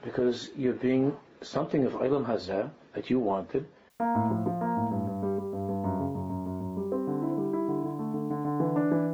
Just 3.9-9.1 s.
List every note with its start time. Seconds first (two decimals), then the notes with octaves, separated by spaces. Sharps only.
4.00 A#3
4.15 A2
4.30 F3
4.46 F3
4.61 A#3
4.76 A2
4.91 G2
5.07 G2
5.22 G3
5.38 G3
5.53 G2
5.69 G2
5.84 F#2
5.99 C#3
6.15 F#2
6.29 F#2
6.46 F#2
6.60 F#2
6.76 G3
6.92 C4
7.07 D3
7.22 E4
7.37 G3
7.53 E4
7.68 D3
7.84 D3
7.99 A3
8.14 D3
8.30 D3
8.45 D3
8.60 E3
8.76 D4
8.92 E3